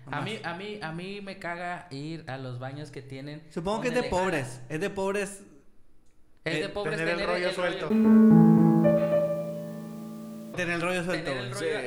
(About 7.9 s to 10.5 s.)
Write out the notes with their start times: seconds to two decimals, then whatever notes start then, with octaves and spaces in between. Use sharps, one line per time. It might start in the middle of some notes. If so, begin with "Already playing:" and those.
Already playing: G#3 A3
8.05 A3
8.30 E3
8.57 E3
8.84 D5
9.12 D5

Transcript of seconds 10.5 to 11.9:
tener el rollo suelto, Tener el rollo Sí.